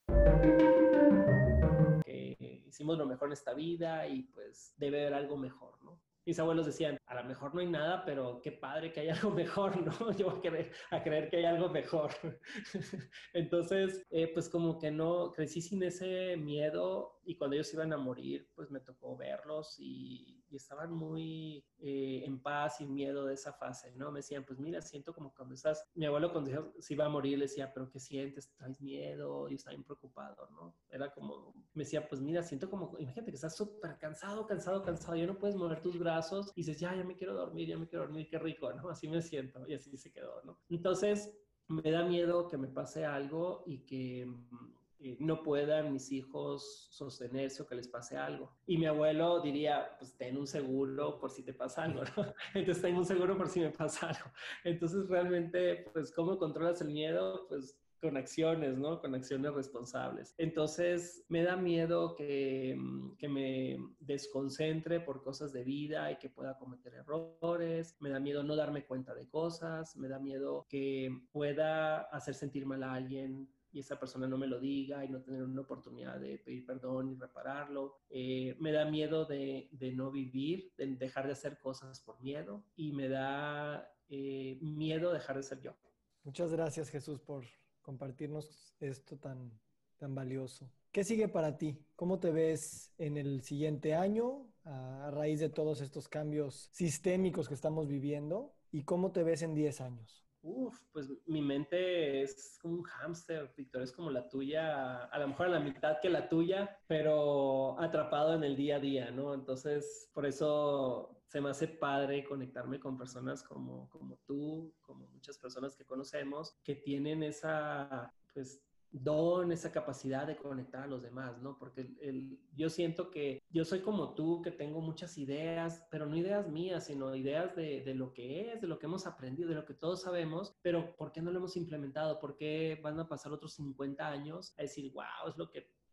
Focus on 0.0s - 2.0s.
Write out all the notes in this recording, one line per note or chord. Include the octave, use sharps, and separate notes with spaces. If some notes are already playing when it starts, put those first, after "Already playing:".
G1 D5
D#3 C5
D#4
D#4
D#4
D4 D5
C5
G3 D5
C3 D#5
D2 D#5
D#3 C5
D#3